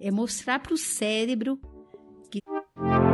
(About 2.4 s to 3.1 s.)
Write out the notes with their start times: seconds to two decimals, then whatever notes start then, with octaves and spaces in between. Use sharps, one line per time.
2.48 D#4 G4
2.78 F2 C3 F3 A3 D#4 G4